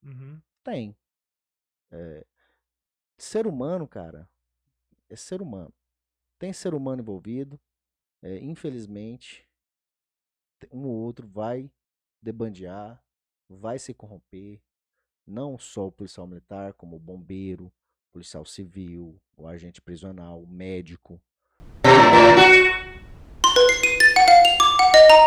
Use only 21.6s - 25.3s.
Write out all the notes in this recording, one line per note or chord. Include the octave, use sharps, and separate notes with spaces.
B2
A2
A2
F#4
C6
B4
C7
D#7
A6
F#5
F5
F7
D6
F#5
D#5
A#5